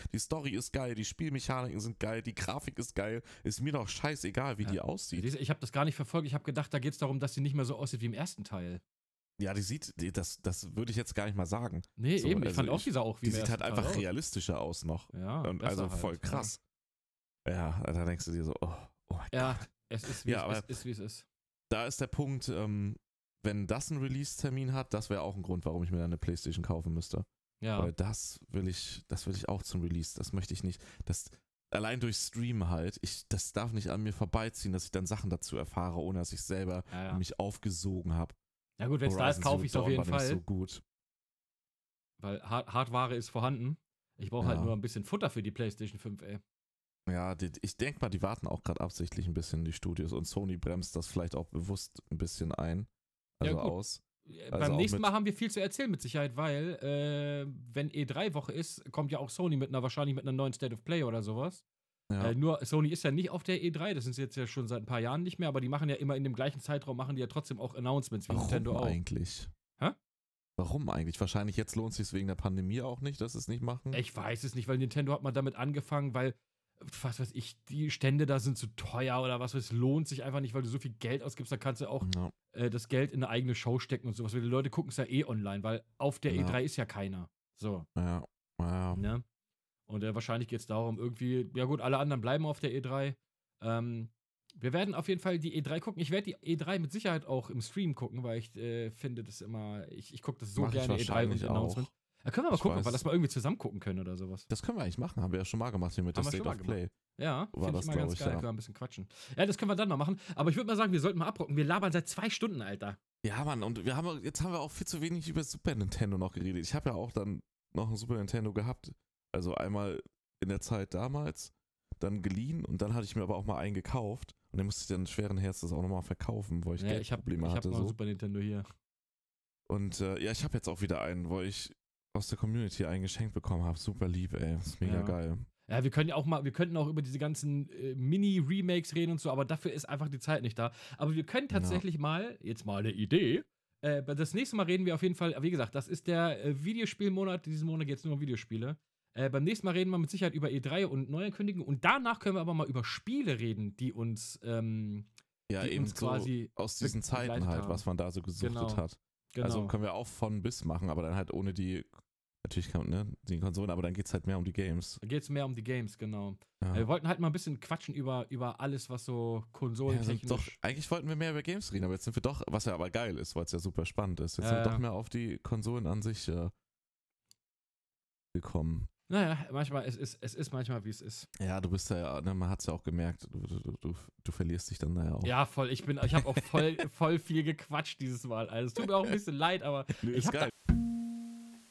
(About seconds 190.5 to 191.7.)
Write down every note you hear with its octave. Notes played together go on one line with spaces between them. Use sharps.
A#3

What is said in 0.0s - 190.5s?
die Story ist geil, die Spielmechaniken sind geil, die Grafik ist geil. Ist mir doch scheißegal, wie Ja. die aussieht. Diese- Ich habe das gar nicht verfolgt. Ich habe gedacht, da geht es darum, dass sie nicht mehr so aussieht wie im ersten Teil. Ja, die sieht, die, das, das würde ich jetzt gar nicht mal sagen. Nee, So, eben. Ich also fand auch, ich- die sah auch wie Die sieht halt einfach aus. realistischer aus noch. Ja, Und also halt, voll krass. Ja, da denkst du dir so, oh, oh mein Ja, Gott. Es ist, wie Ja, es ist, wie es ist. da ist der Punkt, ähm, wenn das einen Release-Termin hat, das wäre auch ein Grund, warum ich mir dann eine Playstation kaufen müsste. Ja. Weil das will ich, das will ich auch zum Release. Das möchte ich nicht. Das, allein durch Stream halt, ich, das darf nicht an mir vorbeiziehen, dass ich dann Sachen dazu erfahre, ohne dass ich selber Ja, ja. mich aufgesogen habe. ja gut, wenn es da ist, kaufe ich es auf jeden Fall. so gut. Weil Hard Hardware ist vorhanden. Ich brauche halt Ja. nur ein bisschen Futter für die PlayStation 5, ey. Ja, die, ich denke mal, die warten auch gerade absichtlich ein bisschen die Studios und Sony bremst das vielleicht auch bewusst ein bisschen ein. Also Ja, aus. Äh, Also Beim nächsten Mal haben wir viel zu erzählen mit Sicherheit, weil äh, wenn E3-Woche ist, kommt ja auch Sony mit einer wahrscheinlich mit einer neuen State of Play oder sowas. Ja. Äh, nur Sony ist ja nicht auf der E3, das sind sie jetzt ja schon seit ein paar Jahren nicht mehr, aber die machen ja immer in dem gleichen Zeitraum machen die ja trotzdem auch Announcements wie Warum Nintendo auch. eigentlich? Hä? Warum eigentlich? Wahrscheinlich jetzt lohnt es sich wegen der Pandemie auch nicht, dass sie es nicht machen. Ich weiß es nicht, weil Nintendo hat mal damit angefangen, weil was weiß ich, die Stände da sind zu teuer oder was weiß ich, lohnt sich einfach nicht, weil du so viel Geld ausgibst, da kannst du auch Ja. äh, das Geld in eine eigene Show stecken und sowas. Weil die Leute gucken es ja eh online, weil auf der Ja. E3 ist ja keiner. So, Ja. Ja. ne? Und äh, wahrscheinlich geht es darum, irgendwie, ja gut, alle anderen bleiben auf der E3. Ähm, wir werden auf jeden Fall die E3 gucken. Ich werde die E3 mit Sicherheit auch im Stream gucken, weil ich äh, finde das immer, ich, ich gucke das so Mach gerne, E3 wahrscheinlich und Announcement. auch. Da können wir mal Ich gucken, ob wir das mal irgendwie zusammen gucken können oder sowas. Das können wir eigentlich machen, haben wir ja schon mal gemacht hier mit der Haben State of Play. Ja, finde ich mal ganz ich, geil. ja. Können wir ein bisschen quatschen. Ja, das können wir dann mal machen. Aber ich würde mal sagen, wir sollten mal abrocken. Wir labern seit zwei Stunden, Alter. Ja, Mann, und wir haben jetzt haben wir auch viel zu wenig über Super Nintendo noch geredet. Ich habe ja auch dann noch ein Super Nintendo gehabt. Also einmal in der Zeit damals, dann geliehen und dann hatte ich mir aber auch mal einen gekauft. Und dann musste ich dann schweren Herzens auch nochmal verkaufen, weil ich Ja, ich habe Geldprobleme ich hab hatte. noch so. Super Nintendo hier. Und äh, ja, ich habe jetzt auch wieder einen, wo ich aus der Community einen geschenkt bekommen habe. Super lieb, ey. Das ist mega Ja. geil. Ja, wir können ja auch mal, wir könnten auch über diese ganzen äh, Mini-Remakes reden und so, aber dafür ist einfach die Zeit nicht da. Aber wir können tatsächlich mal, jetzt mal eine Idee, äh, das nächste Mal reden wir auf jeden Fall, wie gesagt, das ist der äh, Videospielmonat, diesen Monat geht es nur um Videospiele. Äh, beim nächsten Mal reden wir mit Sicherheit über E3 und Neuankündigungen und danach können wir aber mal über Spiele reden, die uns, ähm, Ja, die eben uns so quasi aus diesen Zeiten halt, haben. was man da so gesuchtet Genau. hat. Genau. Also können wir auch von bis machen, aber dann halt ohne die, natürlich kann, ne, die Konsolen, aber dann geht es halt mehr um die Games. da geht es mehr um die Games, genau. Ja. Wir wollten halt mal ein bisschen quatschen über, über alles, was so Ja, konsolentechnisch. sind doch, eigentlich wollten wir mehr über Games reden, aber jetzt sind wir doch, was ja aber geil ist, weil es ja super spannend ist, jetzt Ja, sind wir ja. doch mehr auf die Konsolen an sich äh, gekommen. Naja, manchmal, es ist, es ist manchmal, wie es ist. Ja, du bist ja, ne, man hat es ja auch gemerkt, du, du, du, du verlierst dich dann da ja auch. Ja, voll. Ich bin, ich habe auch voll, voll viel gequatscht dieses Mal. Also, es tut mir auch ein bisschen leid, aber Nö, ich ist habe da geil,